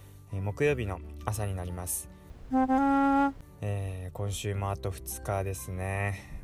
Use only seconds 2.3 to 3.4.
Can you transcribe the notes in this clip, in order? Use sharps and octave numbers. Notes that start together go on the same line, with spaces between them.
C4
C4
C#4